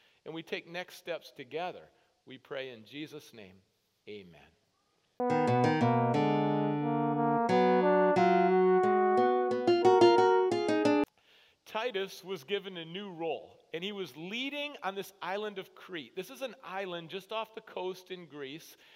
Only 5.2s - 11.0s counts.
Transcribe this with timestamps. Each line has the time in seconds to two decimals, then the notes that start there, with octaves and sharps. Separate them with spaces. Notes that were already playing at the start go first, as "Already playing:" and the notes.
Already playing: B3
5.30 D#3
5.47 B2
5.64 D#3
5.80 B2 A#3
6.14 D3 G#3
6.82 A#3
7.15 A#3
7.49 F#3 B3
7.82 D4
8.16 F#3 F4
8.49 F#4
8.83 G#3
9.17 B3
9.51 B3
9.67 F4
9.84 F#4 A#4
10.01 F4
10.18 F#4
10.51 F4 G#4
10.68 D#4
10.85 D4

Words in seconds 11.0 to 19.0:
Titus was given a new role, and he was leading on this island of Crete. This is an island just off the coast in Greece,